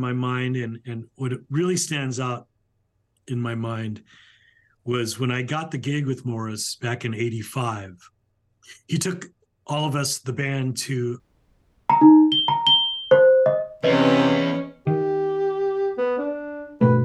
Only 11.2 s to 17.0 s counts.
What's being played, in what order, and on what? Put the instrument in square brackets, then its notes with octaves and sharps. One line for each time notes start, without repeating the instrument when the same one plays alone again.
[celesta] A#5
D#4
G7
A#5
G7
C5
D#5
[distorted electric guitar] E2 [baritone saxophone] C3 [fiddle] C#4 [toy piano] B4 D#5
[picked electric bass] D#3 [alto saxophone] G4
[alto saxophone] B3
D4
[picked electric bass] G2 B2 A3 [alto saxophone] B4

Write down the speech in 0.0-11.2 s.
my mind, and and what really stands out in my mind was when I got the gig with Morris back in '85. He took all of us, the band, to